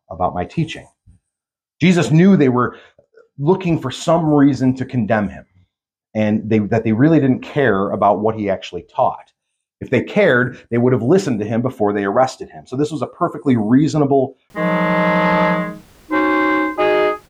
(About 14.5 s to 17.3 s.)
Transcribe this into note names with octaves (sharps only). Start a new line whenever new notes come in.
D#3 F3 F#3 G#3
C#4 D#4 F#4 C5
D#4 F#4 G#4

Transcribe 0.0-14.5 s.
about my teaching? Jesus knew they were looking for some reason to condemn him and they, that they really didn't care about what he actually taught. If they cared, they would have listened to him before they arrested him. So this was a perfectly reasonable